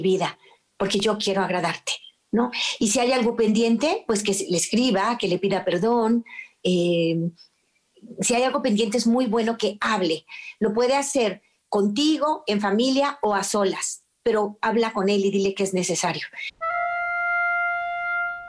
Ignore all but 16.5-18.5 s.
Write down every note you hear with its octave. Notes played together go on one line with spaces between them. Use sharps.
E5
F5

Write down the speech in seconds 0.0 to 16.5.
vida? Porque yo quiero agradarte, ¿no? Y si hay algo pendiente, pues que le escriba, que le pida perdón. Eh, si hay algo pendiente, es muy bueno que hable. Lo puede hacer contigo, en familia o a solas, pero habla con él y dile que es necesario.